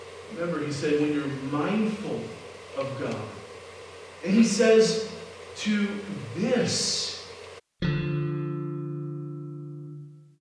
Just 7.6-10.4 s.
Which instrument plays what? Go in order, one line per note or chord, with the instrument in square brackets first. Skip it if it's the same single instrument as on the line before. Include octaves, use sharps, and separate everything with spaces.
[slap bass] D3 F3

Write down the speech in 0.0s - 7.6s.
Remember, he said, when you're mindful of God. And he says, to this,